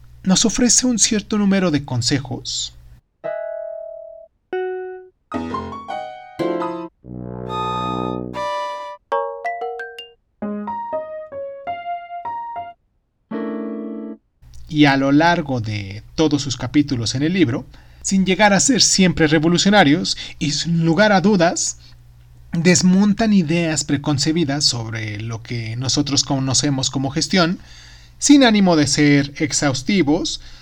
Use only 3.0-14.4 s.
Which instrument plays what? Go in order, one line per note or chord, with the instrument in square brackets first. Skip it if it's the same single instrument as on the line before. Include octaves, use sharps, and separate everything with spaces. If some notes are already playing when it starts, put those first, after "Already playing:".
[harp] D#5 E5 G#5 F#6
[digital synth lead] F#4
[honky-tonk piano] E2 D#6
F1 C6
C#6
D#5 F#5 G5
[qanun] F3 E4 C6 [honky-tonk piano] A3 D4 F#4
[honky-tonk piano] A5 B5 D#6
[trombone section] B1
[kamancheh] A5 D#6
D5 B5
[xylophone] A#4 C#5 G#5 A#5 C#6
F5 B6
A#4 F#5
G6
F7
[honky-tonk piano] G#3
A#5
D#5
C#5
F5
A#5
F5
[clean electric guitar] A3 C#4 D4 E4 A4 A#4